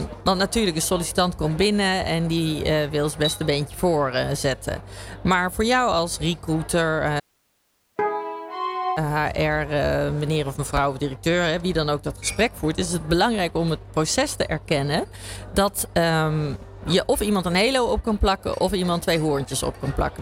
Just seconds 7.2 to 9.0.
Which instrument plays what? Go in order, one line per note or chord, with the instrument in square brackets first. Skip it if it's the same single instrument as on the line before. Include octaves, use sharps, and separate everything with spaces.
[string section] E4 [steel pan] G#4
[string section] F#4 C6